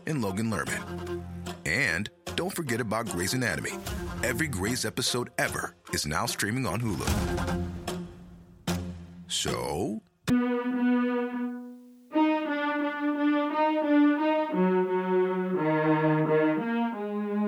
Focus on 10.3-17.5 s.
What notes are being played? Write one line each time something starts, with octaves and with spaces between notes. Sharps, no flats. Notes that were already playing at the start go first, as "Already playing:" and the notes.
Already playing: B3
B3
D#4
D4
D4
D4
D#4
D4
D#4
F#3
F#3
D#3
D#3
A#3
G#3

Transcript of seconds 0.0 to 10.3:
and Logan Lerman. And don't forget about Grey's Anatomy. Every Grey's episode ever is now streaming on Hulu. So,